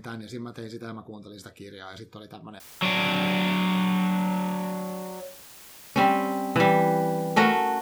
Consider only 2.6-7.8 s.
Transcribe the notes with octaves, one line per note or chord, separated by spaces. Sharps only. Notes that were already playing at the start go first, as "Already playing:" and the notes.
F#3 D4
G3 C4 C#4
E3 G3
A3 C#4 F#4 A#4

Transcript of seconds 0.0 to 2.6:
tän ja sitten mä tein sitä ja mä kuuntelin sitä kirjaa ja sitten oli tämmöinen